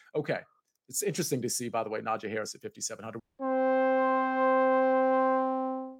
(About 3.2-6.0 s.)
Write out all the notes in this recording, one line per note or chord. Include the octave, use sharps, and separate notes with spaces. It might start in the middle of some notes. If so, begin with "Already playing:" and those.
C4 C5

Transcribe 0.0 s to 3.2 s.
Okay, it's interesting to see, by the way, Najee Harris at 5,700.